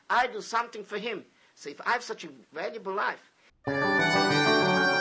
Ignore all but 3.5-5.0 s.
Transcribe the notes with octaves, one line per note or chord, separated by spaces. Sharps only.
C#3 D5
G3 D4
E3 F#5
G3 D4 G4 B4
D3 G5
A3 D4 F#4
F#3 G5
C#4 F#4